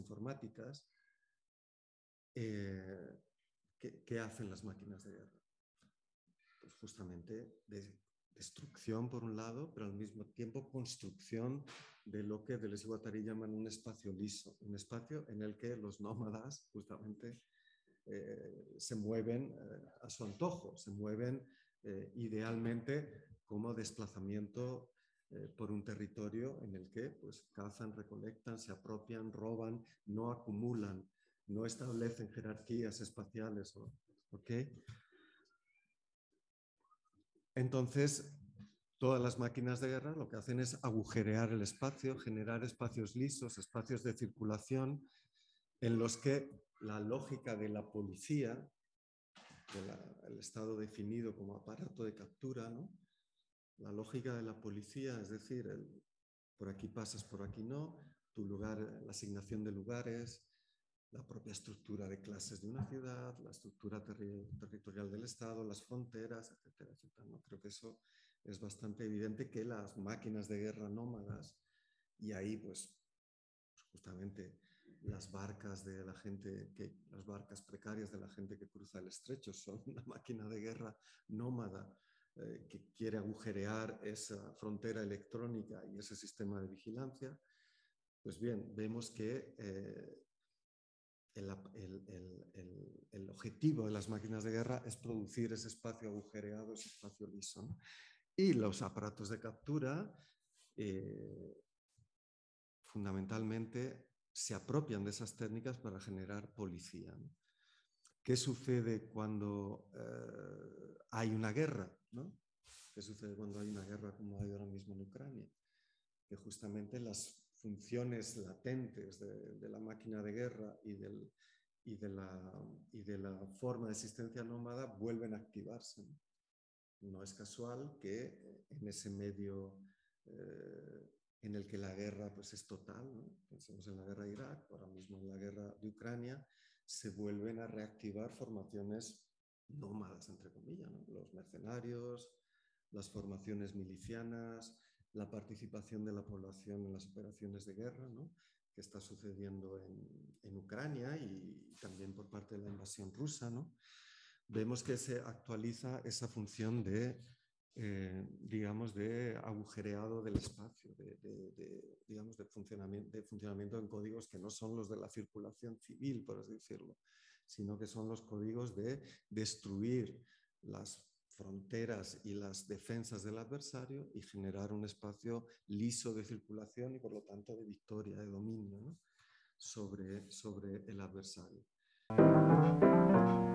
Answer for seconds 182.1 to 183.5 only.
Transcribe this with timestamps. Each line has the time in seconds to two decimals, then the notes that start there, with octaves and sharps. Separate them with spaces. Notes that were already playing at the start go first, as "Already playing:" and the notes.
Already playing: A2
182.18 D#3 E3 G3 C4 D#4
182.34 D#3
182.50 D3 E3
182.58 D#3
182.64 E3
182.82 G3 C4 E4
182.93 F3
183.09 G3
183.14 A#2 F#3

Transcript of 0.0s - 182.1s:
informáticas, eh, ¿qué, hacen las máquinas de guerra? Pues justamente de destrucción por un lado, pero al mismo tiempo construcción de lo que Deleuze y Guattari llaman un espacio liso, un espacio en el que los nómadas justamente eh, se mueven eh, a su antojo, se mueven eh, idealmente como desplazamiento por un territorio en el que pues, cazan, recolectan, se apropian, roban, no acumulan, no establecen jerarquías espaciales. Entonces, todas las máquinas de guerra lo que hacen es agujerear el espacio, generar espacios lisos, espacios de circulación en los que la lógica de la policía, el Estado definido como aparato de captura, la lógica de la policía, es decir, por aquí pasas, por aquí no, tu lugar, la asignación de lugares, la propia estructura de clases de una ciudad, la estructura territorial del Estado, las fronteras, etcétera, etcétera. ¿no? Creo que eso es bastante evidente que las máquinas de guerra nómadas, y ahí pues, justamente las barcas de la gente, que, las barcas precarias de la gente que cruza el estrecho son una máquina de guerra nómada eh, que quiere agujerear esa frontera electrónica y ese sistema de vigilancia. Pues bien, vemos que eh, el, objetivo de las máquinas de guerra es producir ese espacio agujereado, ese espacio liso. Y los aparatos de captura eh, fundamentalmente se apropian de esas técnicas para generar policía. ¿Qué sucede cuando eh, hay una guerra? ¿Qué sucede cuando hay una guerra como hay ahora mismo en Ucrania? Que justamente las funciones latentes de, la máquina de guerra y, de la, forma de existencia nómada vuelven a activarse. No, es casual que en ese medio eh, en el que la guerra pues, es total, pensemos en la guerra de Irak, ahora mismo en la guerra de Ucrania, se vuelven a reactivar formaciones nómadas, entre comillas, los mercenarios, las formaciones milicianas, la participación de la población en las operaciones de guerra, que está sucediendo en, Ucrania y también por parte de la invasión rusa, vemos que se actualiza esa función de, eh, digamos, de agujereado del espacio, de, digamos, de funcionamiento, de funcionamiento en códigos que no son los de la circulación civil, por así decirlo, sino que son los códigos de destruir las fronteras y las defensas del adversario y generar un espacio liso de circulación y por lo tanto de victoria, de dominio sobre, sobre el adversario.